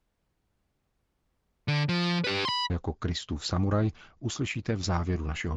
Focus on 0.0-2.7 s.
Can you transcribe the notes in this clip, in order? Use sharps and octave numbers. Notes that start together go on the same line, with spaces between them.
D3
F3
G4 B4
B5 C6